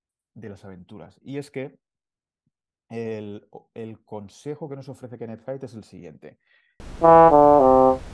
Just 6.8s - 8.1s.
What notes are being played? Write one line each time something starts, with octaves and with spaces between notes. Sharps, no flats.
E3
D3
C3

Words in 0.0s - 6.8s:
de las aventuras. Y es que el, el, consejo que nos ofrece Kenneth Hyde es el siguiente.